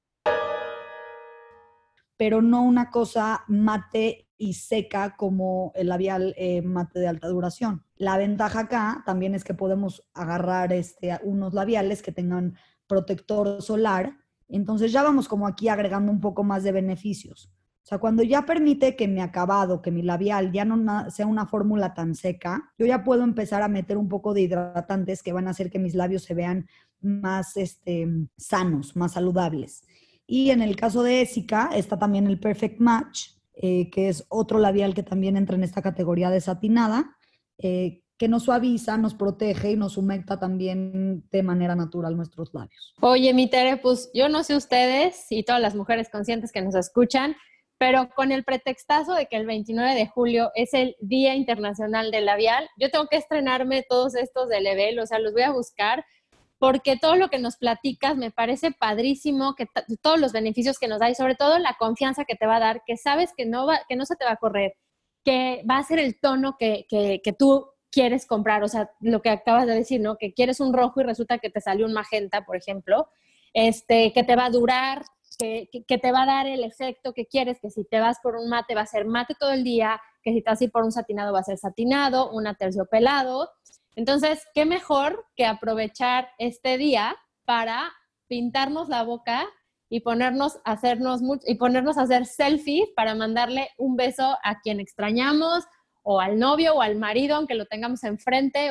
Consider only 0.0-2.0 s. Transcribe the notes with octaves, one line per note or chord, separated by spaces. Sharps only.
A#4 B4 D5 D#5 G#5 A#5